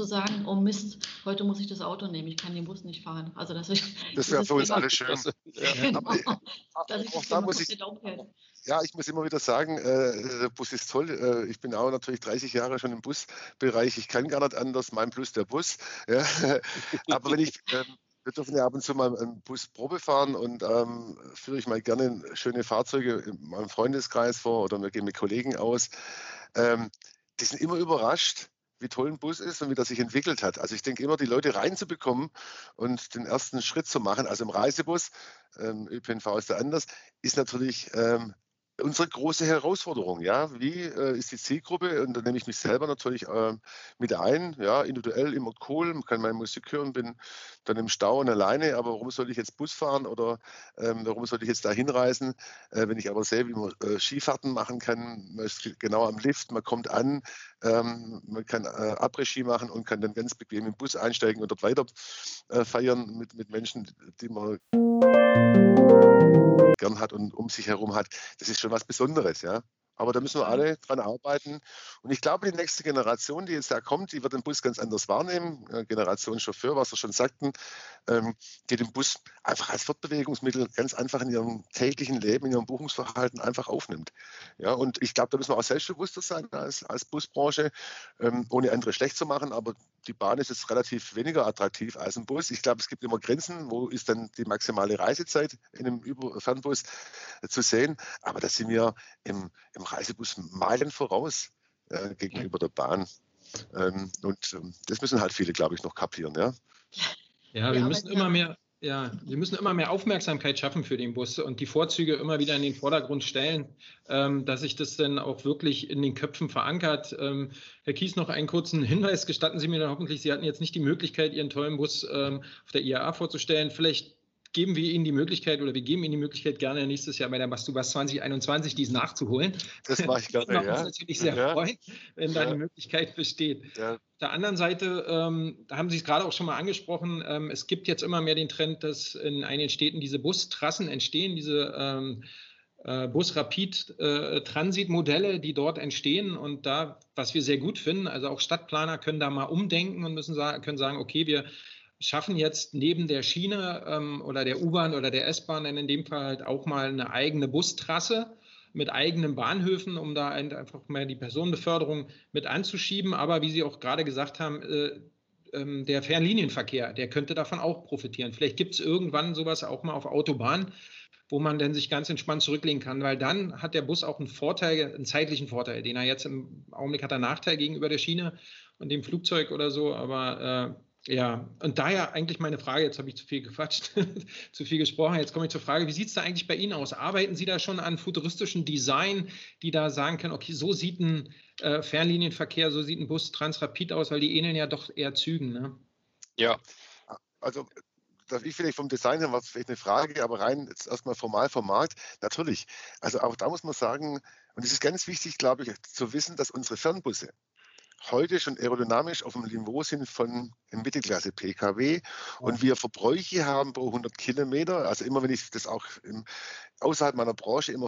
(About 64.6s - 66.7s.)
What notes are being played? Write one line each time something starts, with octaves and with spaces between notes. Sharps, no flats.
A#3
C5
D5
A#2
G3
C4
A#4
A#4
E3
D#3
C5